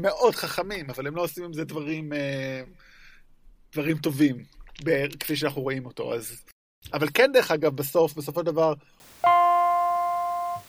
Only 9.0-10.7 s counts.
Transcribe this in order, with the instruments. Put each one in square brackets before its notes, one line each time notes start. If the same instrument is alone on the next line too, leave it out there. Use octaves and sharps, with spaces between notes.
[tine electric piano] F5 C6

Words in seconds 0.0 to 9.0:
מאוד חכמים, אבל הם לא עושים עם זה דברים, דברים טובים, כפי שאנחנו רואים אותו, אז... אבל כן, דרך אגב, בסוף, בסופו של דבר,